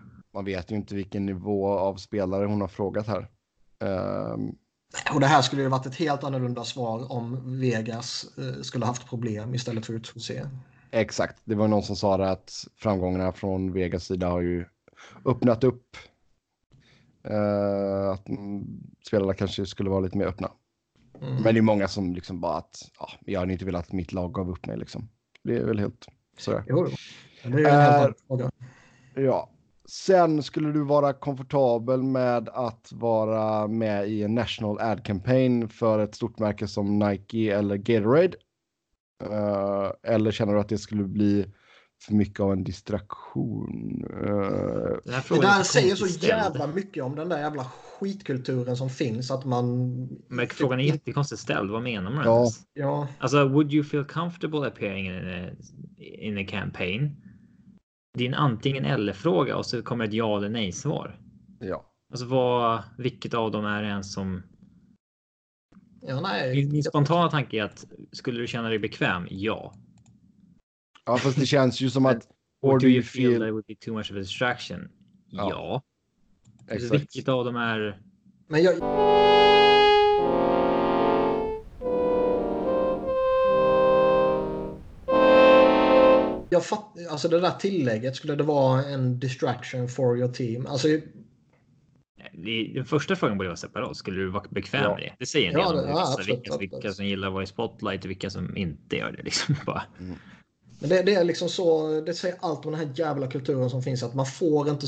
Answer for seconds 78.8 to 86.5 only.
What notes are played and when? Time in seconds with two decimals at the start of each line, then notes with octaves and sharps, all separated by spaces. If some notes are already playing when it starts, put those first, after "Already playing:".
Already playing: D3 G3 B3 D4
78.96 G#4
80.18 C3 F3 A#3 C#4
81.00 A4
81.82 F#2 D3 G3 A#3 D#4 B4
82.64 C5
83.05 C5
83.46 C3 D#3 G3
85.09 B2 F#3 A3 C4 D#4 C5
85.91 C5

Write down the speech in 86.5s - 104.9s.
jag fattar, alltså det där tillägget, skulle det vara en distraction for your team? Alltså den första frågan borde vara separat. Skulle du vara bekväm ja. med det? Det säger en del ja, om ja, vissa, vilka, vilka som gillar att vara i spotlight och vilka som inte gör det. Liksom bara. Mm. Men det, det, är liksom så, det säger allt om den här jävla kulturen som finns. Att man får inte